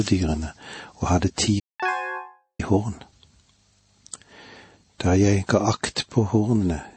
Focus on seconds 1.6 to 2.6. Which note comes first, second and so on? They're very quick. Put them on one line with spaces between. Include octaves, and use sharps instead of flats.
A5 F#4 G#5 C5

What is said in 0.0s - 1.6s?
dyrene og hadde ti